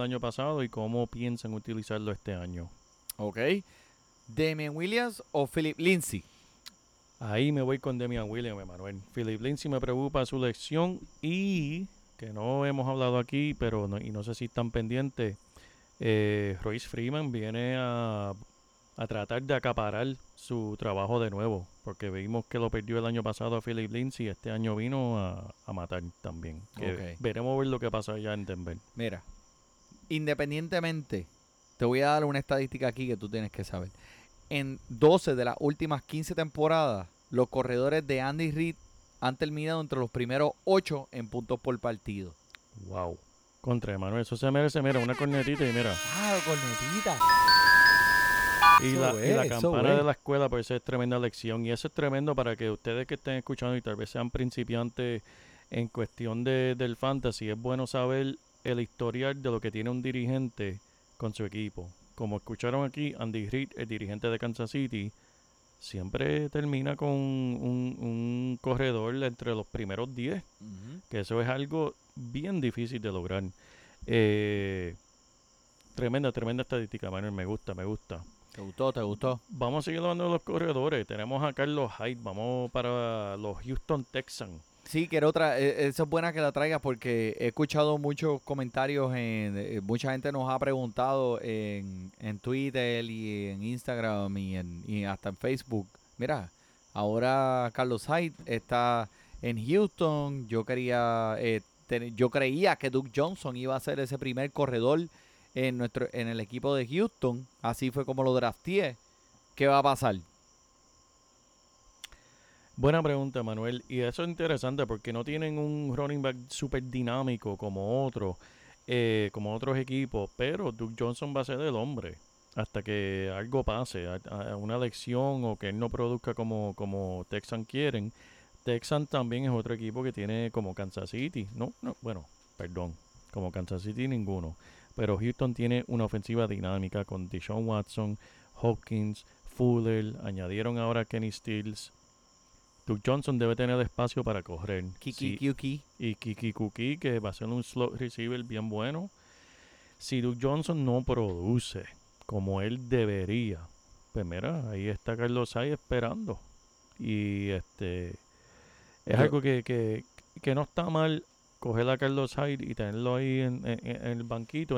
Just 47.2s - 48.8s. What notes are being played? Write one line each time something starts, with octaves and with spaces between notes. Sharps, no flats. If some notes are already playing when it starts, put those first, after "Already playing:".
Already playing: B5 E6
A6
G6
G#6
A6
G#5 B5 D6 F#6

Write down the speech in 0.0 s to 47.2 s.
año pasado y cómo piensan utilizarlo este año. Ok. Damian Williams o Philip Lindsay. Ahí me voy con Demian Williams, Emanuel. Philip Lindsay me preocupa su lección y que no hemos hablado aquí, pero no, y no sé si están pendientes. Eh, Royce Freeman viene a, a tratar de acaparar su trabajo de nuevo, porque vimos que lo perdió el año pasado a Philip Lindsay y este año vino a, a matar también. Que. Veremos ver lo que pasa allá en Denver. Mira, independientemente, te voy a dar una estadística aquí que tú tienes que saber. En 12 de las últimas 15 temporadas, los corredores de Andy Reid han terminado entre los primeros 8 en puntos por partido. Wow. Contra Emanuel, eso se merece, mira, una cornetita y mira. Ah, cornetita.